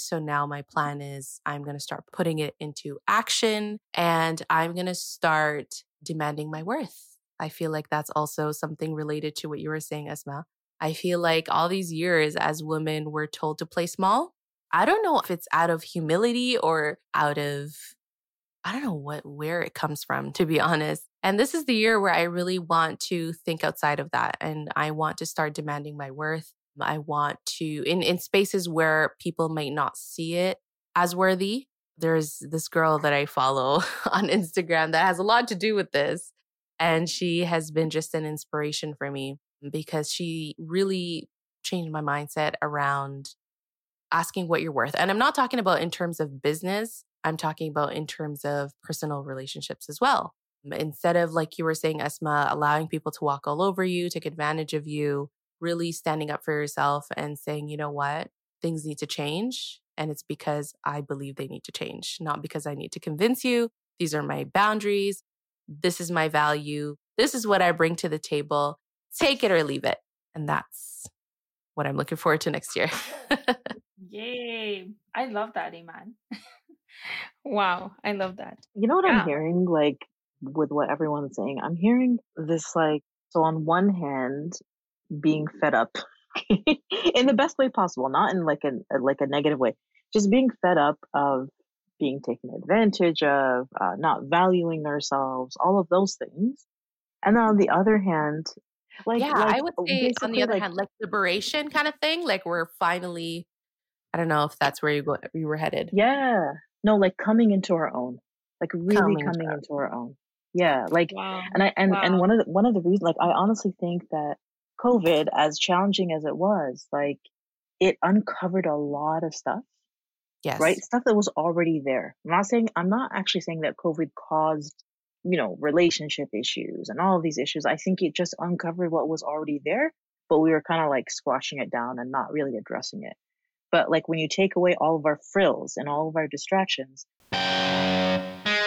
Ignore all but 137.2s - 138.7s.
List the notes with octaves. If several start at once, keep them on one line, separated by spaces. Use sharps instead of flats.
F#2 G5
G#3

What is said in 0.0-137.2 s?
So now my plan is I'm going to start putting it into action and I'm going to start demanding my worth. I feel like that's also something related to what you were saying, Asma. I feel like all these years as women, we're told to play small I don't know if it's out of humility or out of, I don't know what, where it comes from, to be honest. And this is the year where I really want to think outside of that. And I want to start demanding my worth. I want to, in, in spaces where people might not see it as worthy. There's this girl that I follow on Instagram that has a lot to do with this. And she has been just an inspiration for me because she really changed my mindset around asking what you're worth. And I'm not talking about in terms of business. I'm talking about in terms of personal relationships as well. Instead of, like you were saying, Asma, allowing people to walk all over you, take advantage of you, really standing up for yourself and saying, you know what, things need to change. And it's because I believe they need to change, not because I need to convince you. These are my boundaries. This is my value. This is what I bring to the table. Take it or leave it. And that's what I'm looking forward to next year. Yay. I love that, Iman. wow. I love that. You know what yeah. I'm hearing? Like with what everyone's saying, I'm hearing this like, so on one hand, being fed up in the best way possible, not in like a, like a negative way, just being fed up of being taken advantage of, uh, not valuing ourselves, all of those things. And then on the other hand, like yeah, like, I would say on the other like, hand, like liberation kind of thing. Like we're finally I don't know if that's where you go you were headed. Yeah. No, like coming into our own. Like really coming, coming into, into our own. Yeah. Like wow. and I and, wow. and one of the one of the reasons like I honestly think that COVID, as challenging as it was, like it uncovered a lot of stuff. Yes. Right? Stuff that was already there. I'm not saying I'm not actually saying that COVID caused, you know, relationship issues and all of these issues. I think it just uncovered what was already there, but we were kind of like squashing it down and not really addressing it. But like when you take away all of our frills and all of our distractions,